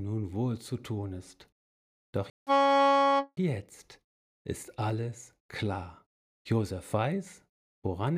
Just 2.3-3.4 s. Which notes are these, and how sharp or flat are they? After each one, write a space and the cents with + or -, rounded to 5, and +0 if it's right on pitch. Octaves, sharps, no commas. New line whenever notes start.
C#4 +0 C#6 +0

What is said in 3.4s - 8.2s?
jetzt ist alles klar. Josef weiß, woran